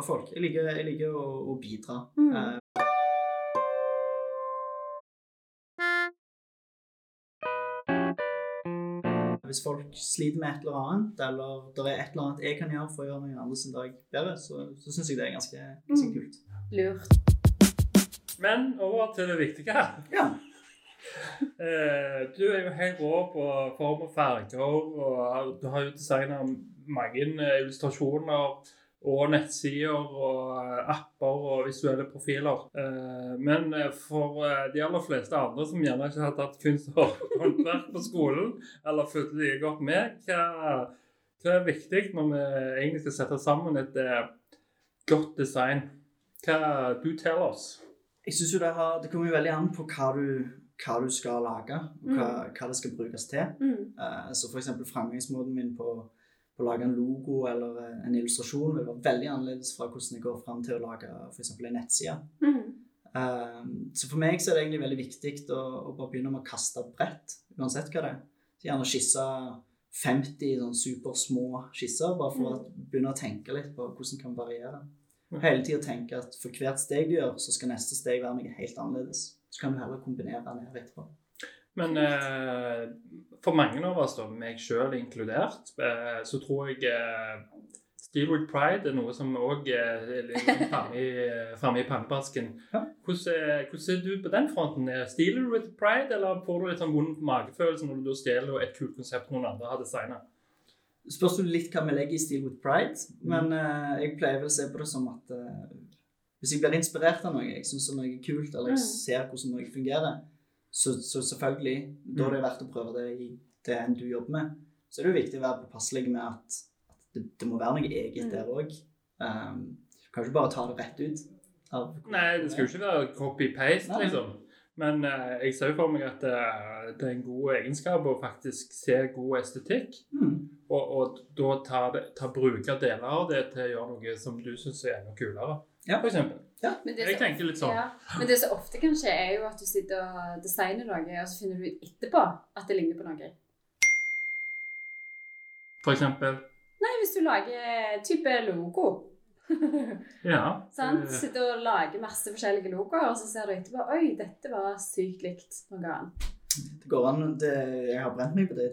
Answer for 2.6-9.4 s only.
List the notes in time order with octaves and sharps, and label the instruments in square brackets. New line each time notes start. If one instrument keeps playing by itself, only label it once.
[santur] D5 F#5
C5
[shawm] F4
[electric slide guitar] B4 D#5
F3 C#4 E4 F#4 G4 C#5
B4 D5
F3
A#2 F3 A3 D4 F#4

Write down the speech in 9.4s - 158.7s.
hvis folk sliter med et eller annet, eller det er et eller annet jeg kan gjøre for å gjøre noen andres dag bedre, så, så syns jeg det er ganske, ganske kult. Lurt. Men over til det viktige. her. Ja. Eh, du er jo helt rå på form og farger, og du har jo designa mange illustrasjoner og nettsider og eh, apper og visuelle profiler. Eh, Men eh, for de aller fleste andre som gjerne ikke har tatt kunst og håndverk på skolen, eller fulgt like godt med, hva, hva er viktig når vi egentlig skal sette sammen et godt design? Hva du teller oss? Jeg synes jo det, har, det kommer jo veldig an på hva du, hva du skal lage, og hva, hva det skal brukes til. Mm. Uh, så eksempel framgangsmåten min på å lage en logo eller eh, en illustrasjon vil være veldig annerledes fra hvordan jeg går fram til å lage eksempel en nettside. Mm. Um, så for meg så er det egentlig veldig viktig å, å bare begynne med å kaste brett, uansett hva det er. Så gjerne skisse 50 sånn supersmå skisser, bare for å begynne å tenke litt på hvordan kan variere. Hele tida tenke at for hvert steg du gjør, så skal neste steg være noe helt annerledes. Så kan du heller kombinere ned etterpå. Men eh, for mange av oss, da, meg sjøl inkludert, eh, så tror jeg eh, Steelwood with pride er noe som òg er framme i, fremme i pannebasken. Ja. Hvordan, ser hvordan er du på den fronten? Er Stealer with pride, eller får du litt sånn vond magefølelse når du da stjeler et kult konsept noen andre har designa? Spørs jo litt hva vi legger i Steelwood with pride, men eh, jeg pleier vel å se på det som at eh, hvis jeg blir inspirert av noe, jeg syns noe er kult, eller jeg Mm. ser hvordan noe fungerer, så, så selvfølgelig, da er det verdt å prøve det i det enn du jobber med. Så er det jo viktig å være påpasselig med at, at det, det må være noe eget Mm. der òg. Um, du kan ikke bare ta det rett ut. Av, Nei, det skal jo ikke være copy-paste, liksom. Men uh, jeg ser jo for meg at eh, det er en god egenskap å faktisk se god estetikk. Mm. Og, og da ta, ta bruke deler av det til å gjøre noe som du syns er enda kulere. Ja. For det Jeg tenker litt sånn. Ja. Men det som ofte kan skje, er jo at du sitter og designer noe, og så finner du ut etterpå at det ligner på noe. For eksempel. Nei, hvis du lager type logo. Ja. Sant? eh, Sitter og lager masse forskjellige logoer, og så ser du etterpå Oi, dette var sykt likt noe annet. Det går an, det, Jeg har brent meg på det